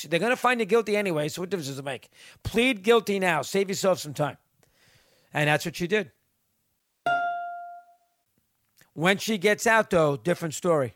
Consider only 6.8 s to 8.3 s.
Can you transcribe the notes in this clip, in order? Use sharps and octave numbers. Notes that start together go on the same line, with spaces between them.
F5